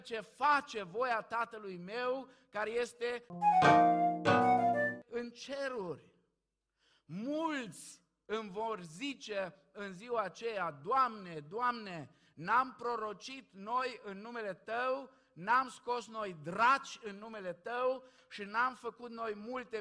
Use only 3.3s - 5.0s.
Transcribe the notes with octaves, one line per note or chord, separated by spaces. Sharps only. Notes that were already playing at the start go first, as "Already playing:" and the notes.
Already playing: F3
G#5
F#5
F3 A#3 D#4 A#4 F5
A#2 F#3 B3
F#5
F5
D5